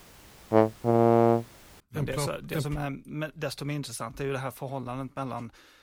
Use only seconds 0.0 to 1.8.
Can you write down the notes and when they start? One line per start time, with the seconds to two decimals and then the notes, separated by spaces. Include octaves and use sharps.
0.52 A2
0.85 A#2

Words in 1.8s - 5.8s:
Men En det, så, det som är desto mer intressant är ju det här förhållandet mellan